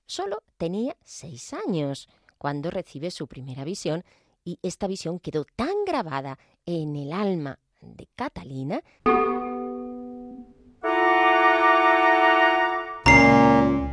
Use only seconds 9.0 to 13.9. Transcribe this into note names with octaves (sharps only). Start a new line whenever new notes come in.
B3 G4 A4
E4 F4 A4 F#5 A#5 D6
C#2 A#2 C#3 A#5 C7